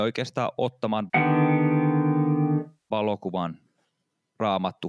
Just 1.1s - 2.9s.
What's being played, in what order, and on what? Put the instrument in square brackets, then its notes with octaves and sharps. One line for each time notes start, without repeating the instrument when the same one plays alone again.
[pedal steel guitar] D3 D#3 B3 G4 F#5